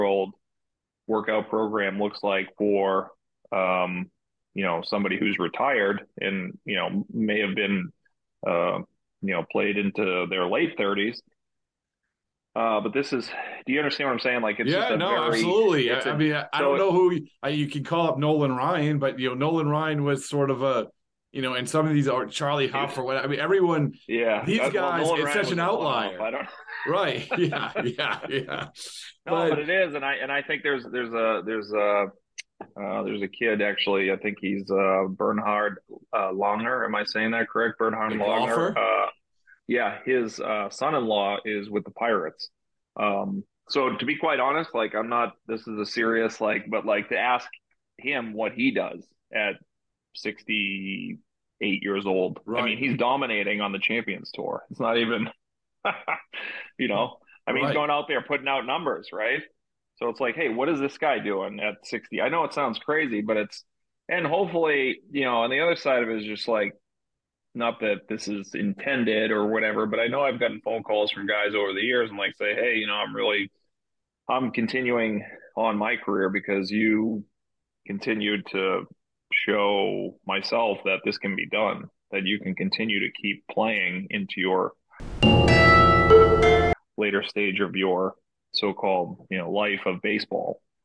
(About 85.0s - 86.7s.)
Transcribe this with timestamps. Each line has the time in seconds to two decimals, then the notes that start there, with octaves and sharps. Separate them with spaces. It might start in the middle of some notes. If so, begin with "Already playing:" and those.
85.23 E1 A#1 F7
85.48 E5
86.10 A4
86.42 F4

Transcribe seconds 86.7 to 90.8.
later stage of your so-called, you know, life of baseball.